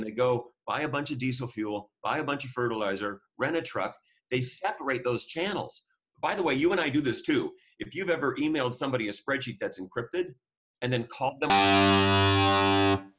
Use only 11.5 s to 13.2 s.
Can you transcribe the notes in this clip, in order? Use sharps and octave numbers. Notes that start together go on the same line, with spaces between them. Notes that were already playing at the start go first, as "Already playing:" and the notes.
Already playing: G2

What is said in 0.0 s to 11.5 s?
they go buy a bunch of diesel fuel buy a bunch of fertilizer rent a truck. They separate those channels by the way, you and I do this too. If you've ever emailed somebody a spreadsheet that's encrypted and then called them